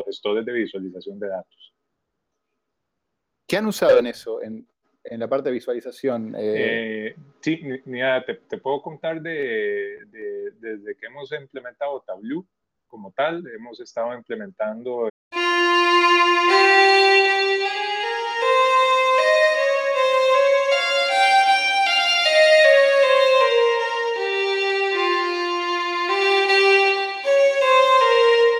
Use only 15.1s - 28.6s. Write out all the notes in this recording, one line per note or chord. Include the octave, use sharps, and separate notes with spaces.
F4
G4
G4
G#4
A#4
C5
D#5
C#5
C5
C#5
F5
G5
G5
F5
D#5
C#5
C5
A#4
A#4
G4
F4
G4
G4
C#5
C5
A#4